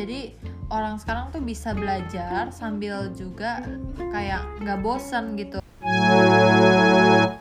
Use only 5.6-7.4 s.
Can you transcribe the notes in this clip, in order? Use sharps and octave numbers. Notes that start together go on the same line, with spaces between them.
A2 F#3 G#5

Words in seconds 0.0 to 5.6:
Jadi orang sekarang tuh bisa belajar sambil juga kayak nggak bosen gitu.